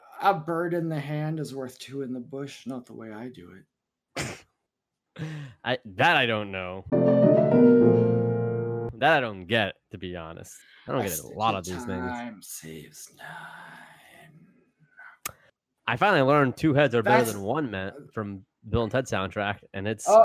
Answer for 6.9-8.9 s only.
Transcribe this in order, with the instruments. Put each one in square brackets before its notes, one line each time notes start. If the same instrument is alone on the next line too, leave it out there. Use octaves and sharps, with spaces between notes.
[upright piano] C3 F3 A3 D5
D5
D3 F#3 A3 D#5
E5
B2 F#3 B3 A#4
A#2 F3 A3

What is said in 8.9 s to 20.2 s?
That I don't get. To be honest, I don't A get a lot of these things. Time saves nine. I finally learned two heads are better than one man uh, from Bill and Ted soundtrack, and it's Oh.